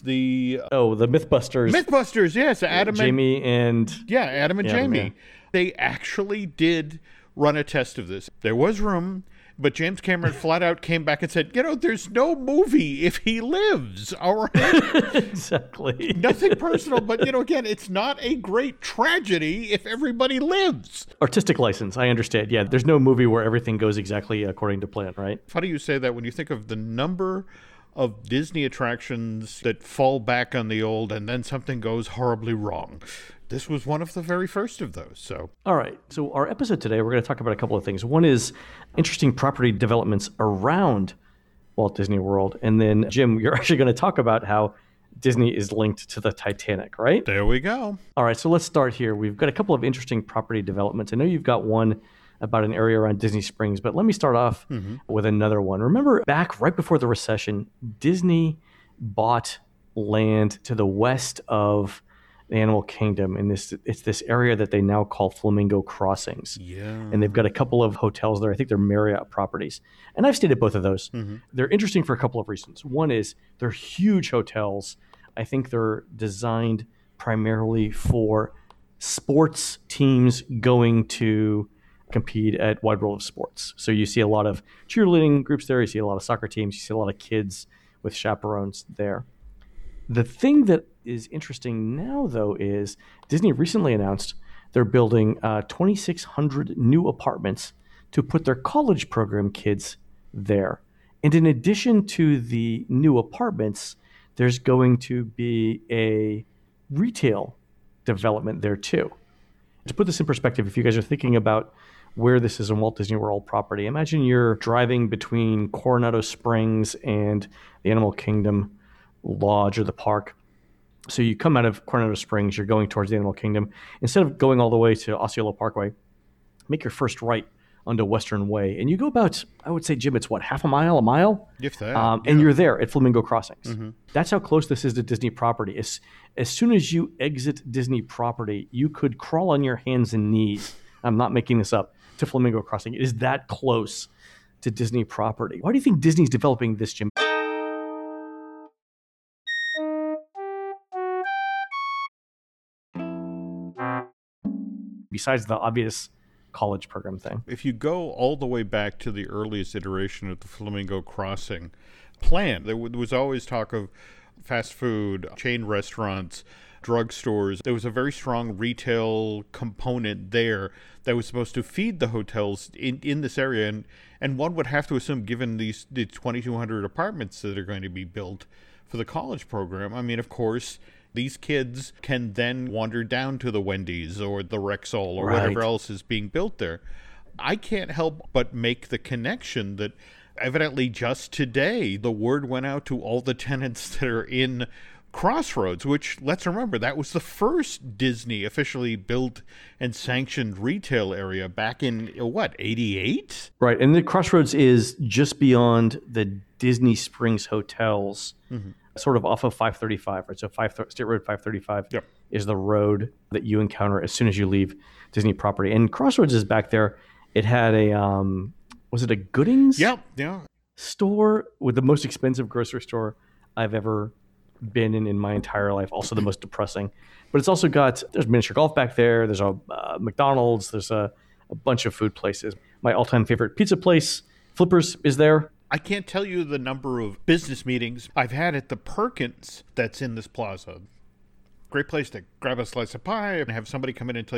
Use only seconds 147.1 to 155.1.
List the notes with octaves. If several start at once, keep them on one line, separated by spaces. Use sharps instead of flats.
D#4 A4 D#5 G5
A#6
D#4
G4
F#4
G5
C#6
F2 E4
B2 C4
G3 A3 C4 C#4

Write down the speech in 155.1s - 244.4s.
Besides the obvious college program thing. if you go all the way back to the earliest iteration of the Flamingo Crossing plan, there was always talk of fast food, chain restaurants, drugstores. There was a very strong retail component there that was supposed to feed the hotels in, in this area. And, and one would have to assume, given these the 2,200 apartments that are going to be built for the college program, I mean, of course, these kids can then wander down to the Wendy's or the Rexall or whatever else is being built there. I can't help but make the connection that evidently just today the word went out to all the tenants that are in Crossroads, which let's remember that was the first Disney officially built and sanctioned retail area back in uh, what, 88? Right, and the Crossroads is just beyond the Disney Springs hotels, sort of off of 535. Right, so five State Road 535 Yep. is the road that you encounter as soon as you leave Disney property. And Crossroads is back there. It had a um, was it a Goodings Yep, yeah. store with the most expensive grocery store I've ever been in in my entire life. Also the most depressing, but it's also got there's miniature golf back there. There's a uh, McDonald's. There's a, a bunch of food places. My all-time favorite pizza place, Flippers, is there. I can't tell you the number of business meetings I've had at the Perkins that's in this plaza. Great place to grab a slice of pie and have somebody come in and tell